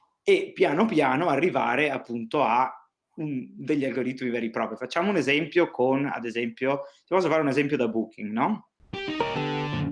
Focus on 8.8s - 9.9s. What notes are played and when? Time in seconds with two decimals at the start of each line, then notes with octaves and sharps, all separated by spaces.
8.94 G4
9.08 D#4
9.21 D#4 A#4 C#5
9.35 D3 B3 G4 A4
9.73 F#2 A#2 F3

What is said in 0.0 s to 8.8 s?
e piano piano arrivare appunto a un, degli algoritmi veri e propri. Facciamo un esempio con, ad esempio, ti posso fare un esempio da Booking, no?